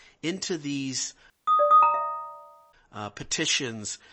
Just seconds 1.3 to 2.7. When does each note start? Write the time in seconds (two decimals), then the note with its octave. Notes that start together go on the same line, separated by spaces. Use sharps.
1.47 D#6
1.59 D5
1.71 D#6
1.82 A#5
1.94 E5